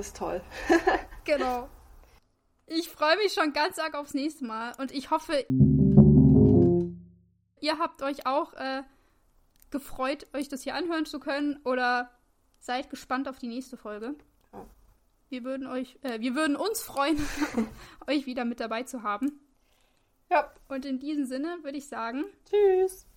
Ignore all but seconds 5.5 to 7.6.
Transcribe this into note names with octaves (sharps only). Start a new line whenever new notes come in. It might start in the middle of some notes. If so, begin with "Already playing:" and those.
Already playing: C3
D2
G3
D2
C3
G#2
F3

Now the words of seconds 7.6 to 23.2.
ihr habt euch auch äh, gefreut, euch das hier anhören zu können oder seid gespannt auf die nächste Folge. Ja. Wir würden euch, äh, wir würden uns freuen, euch wieder mit dabei zu haben. Ja. Und in diesem Sinne würde ich sagen, tschüss.